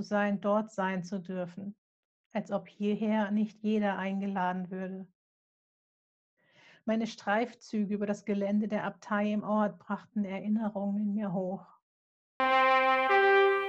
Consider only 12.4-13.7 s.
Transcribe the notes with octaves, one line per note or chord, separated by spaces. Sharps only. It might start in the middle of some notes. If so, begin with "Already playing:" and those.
Already playing: C4
G4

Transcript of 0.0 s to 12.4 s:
sein, dort sein zu dürfen, als ob hierher nicht jeder eingeladen würde. Meine Streifzüge über das Gelände der Abtei im Ort brachten Erinnerungen in mir hoch.